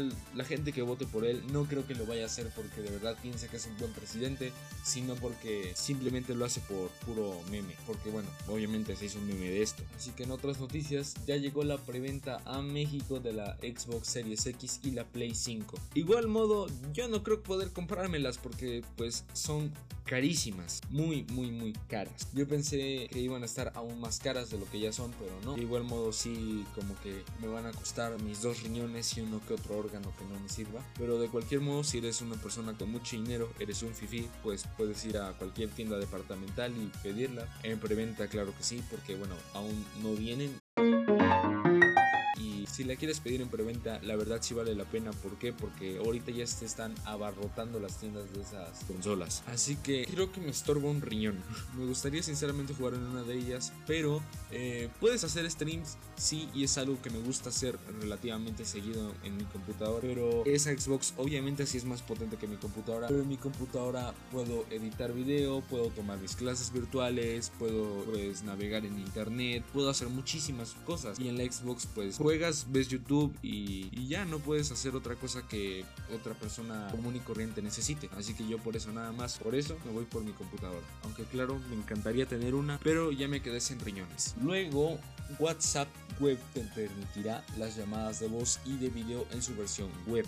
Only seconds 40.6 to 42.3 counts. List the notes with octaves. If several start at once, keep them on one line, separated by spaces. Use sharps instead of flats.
A#3
C#5
G#3
F#2
A5
G#2
F3
A#6
G5
G#5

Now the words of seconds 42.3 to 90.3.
Y si la quieres pedir en preventa, la verdad sí vale la pena. ¿Por qué? Porque ahorita ya se están abarrotando las tiendas de esas consolas. Así que creo que me estorba un riñón. Me gustaría sinceramente jugar en una de ellas, pero eh, puedes hacer streams, sí, y es algo que me gusta hacer relativamente seguido en mi computadora, pero esa Xbox obviamente sí es más potente que mi computadora, pero en mi computadora puedo editar video, puedo tomar mis clases virtuales, puedo pues navegar en internet, puedo hacer muchísimas cosas. Y en la Xbox pues juegas, ves YouTube y, y ya no puedes hacer otra cosa que otra persona común y corriente necesite, así que yo por eso nada más, por eso me voy por mi computadora, aunque claro me encantaría tener una, pero ya me quedé sin riñones. Luego, WhatsApp Web te permitirá las llamadas de voz y de video en su versión web.